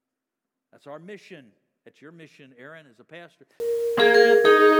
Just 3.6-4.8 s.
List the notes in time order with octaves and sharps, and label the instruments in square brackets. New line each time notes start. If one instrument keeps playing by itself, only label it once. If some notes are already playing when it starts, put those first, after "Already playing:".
Already playing: [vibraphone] A#4
[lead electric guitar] A#3 [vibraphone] G#4
[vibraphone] A#4
[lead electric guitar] D#4 [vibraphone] G#4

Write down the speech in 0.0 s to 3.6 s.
That's our mission. That's your mission, Aaron, as a pastor.